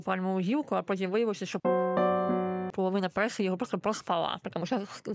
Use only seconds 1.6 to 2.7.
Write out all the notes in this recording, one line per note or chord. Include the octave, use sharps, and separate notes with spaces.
F#3 C5
F#3 D5
F#3